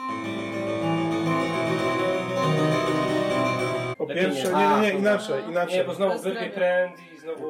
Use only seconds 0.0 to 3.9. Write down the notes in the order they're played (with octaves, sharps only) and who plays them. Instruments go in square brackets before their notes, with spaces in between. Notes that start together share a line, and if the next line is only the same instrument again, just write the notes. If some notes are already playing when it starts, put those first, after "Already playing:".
Already playing: [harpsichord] C4
A2
G3
A2
G3
A2
E3
A2
A2 B3
E3 C4
A2 F#4
B2 E4
F#3 D#4
C4 E4
B2
F#3
F#3
F#3
C4
D#3 B3 D#4
C3 B3 D#4
G3 C4 E4
C3 D#4 F#4
G3
D#4 F#4
G3
B2 C4 E4
B2 C4
B2 E4 G4
B2